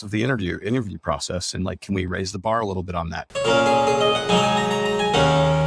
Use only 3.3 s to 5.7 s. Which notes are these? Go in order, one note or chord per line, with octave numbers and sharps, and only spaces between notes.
C#5
A#2 A#3 C#4 A#4
G#4
G#4
D#5
F#5
G#2 F#3 D#4 G#5
A#5
G#5
A#5
A#5
A#5
G#5
D#2 D#3 A#3 C#4 F#5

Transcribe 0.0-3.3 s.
of the interview, interview process. And like, can we raise the bar a little bit on that?